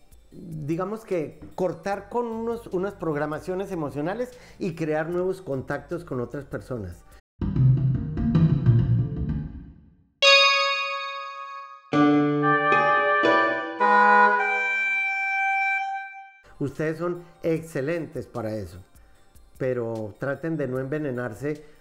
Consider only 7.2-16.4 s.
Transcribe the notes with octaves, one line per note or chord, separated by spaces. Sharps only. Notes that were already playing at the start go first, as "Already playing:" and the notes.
G3
C3
E3
D#3
A#3
E3
C#3
A#2
F3
D3
D2
C#4
C#5 D#6 C#7
D3 D4
D5 G5
G#4
E4 B4 C#5
G#3 B4
G5